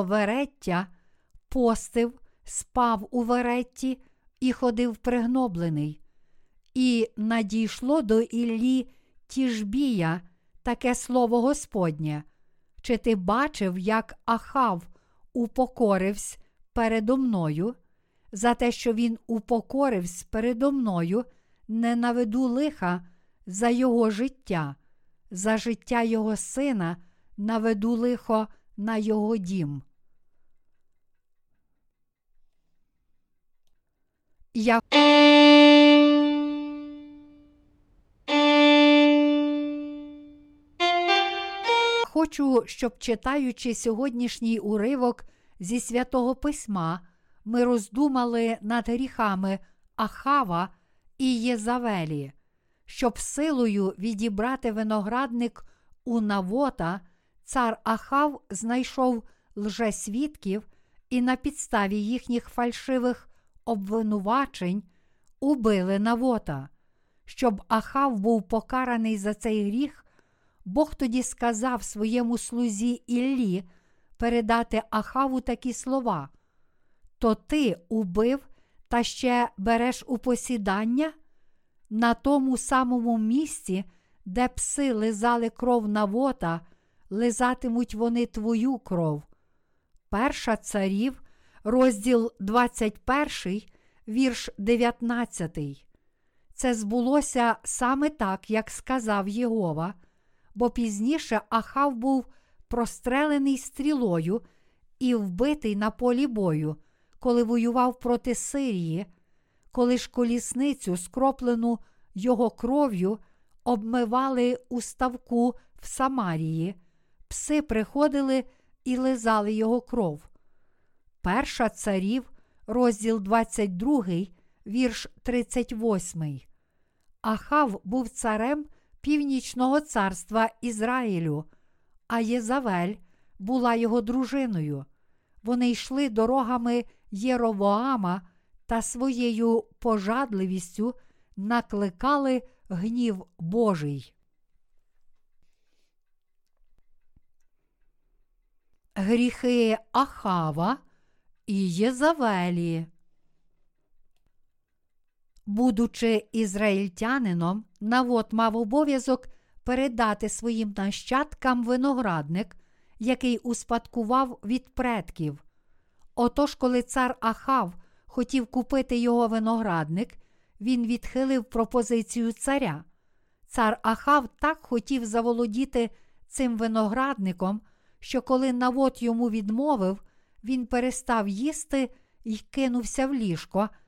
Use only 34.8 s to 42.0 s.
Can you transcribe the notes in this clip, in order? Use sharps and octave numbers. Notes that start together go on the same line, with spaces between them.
D4
D4
F4
G4
A#4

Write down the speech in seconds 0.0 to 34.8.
вереття, постив, спав у веретті і ходив пригноблений. І надійшло до Іллі Тіжбія таке слово Господнє. Чи ти бачив, як Ахав упокорився передо мною? За те, що він упокорився передо мною, не наведу лиха за його життя, за життя його сина наведу лихо на його дім. Я